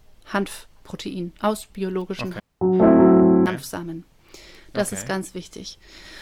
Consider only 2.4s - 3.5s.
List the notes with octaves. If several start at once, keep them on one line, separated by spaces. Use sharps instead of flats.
F#3
A3 C4 E4
F#3